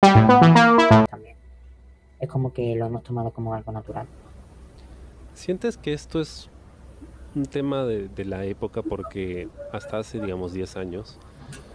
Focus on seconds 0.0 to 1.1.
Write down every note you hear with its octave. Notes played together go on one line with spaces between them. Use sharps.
G3
A2
B3
E3
A#3
E4
A2